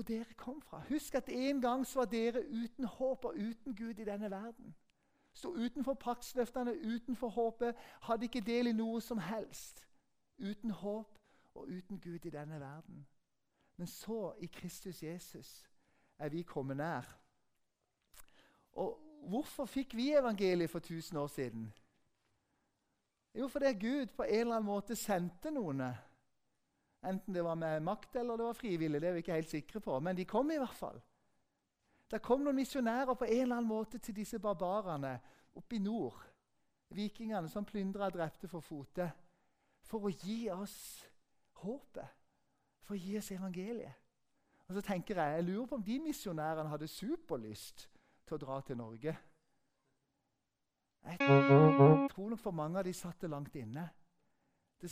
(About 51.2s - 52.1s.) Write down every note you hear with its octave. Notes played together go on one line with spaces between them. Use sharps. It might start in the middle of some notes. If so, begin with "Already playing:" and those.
Already playing: C#4
C#3
C#3
D#3
C#3
D#3